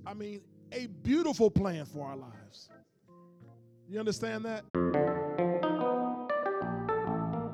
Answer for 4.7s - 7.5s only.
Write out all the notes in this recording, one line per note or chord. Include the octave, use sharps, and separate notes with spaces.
F2
D3
A4
F3
D#4
B3
D5
G4
A#1
A4
A1
A#3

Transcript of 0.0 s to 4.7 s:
I mean, a beautiful plan for our lives. You understand that?